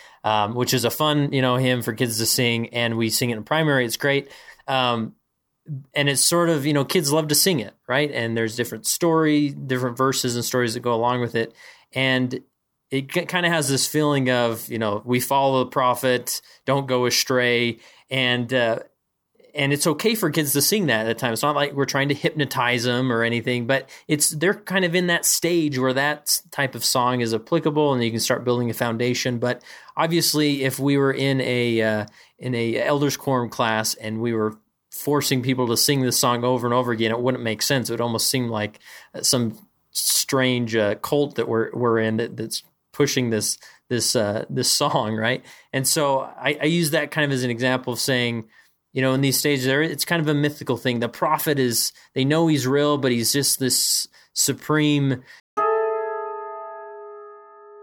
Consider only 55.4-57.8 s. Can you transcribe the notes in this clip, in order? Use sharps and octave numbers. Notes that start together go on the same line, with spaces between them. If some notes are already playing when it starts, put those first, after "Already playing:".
G#4 A4 E5